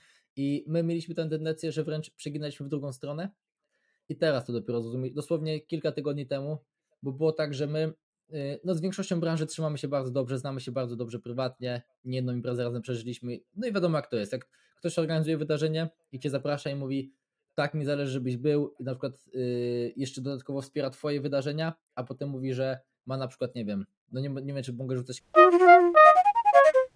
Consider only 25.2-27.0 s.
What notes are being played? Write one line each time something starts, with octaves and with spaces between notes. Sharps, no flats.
F4 D#5
F#4
F4
F#4
F4 F5
F#4
F4
D#5
F5
F#5
G#5
A#5
G#5
C#5 F5
D#5
C5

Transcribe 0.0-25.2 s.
I my mieliśmy tę tendencję, że wręcz przeginaliśmy w drugą stronę i teraz to dopiero zrozumieć. Dosłownie kilka tygodni temu, bo było tak, że my no z większością branży trzymamy się bardzo dobrze, znamy się bardzo dobrze prywatnie, nie jedną imprezę razem przeżyliśmy, no i wiadomo jak to jest, jak ktoś organizuje wydarzenie i Cię zaprasza i mówi tak mi zależy, żebyś był i na przykład yy, jeszcze dodatkowo wspiera Twoje wydarzenia, a potem mówi, że ma na przykład, nie wiem, no nie, nie wiem czy mogę rzucać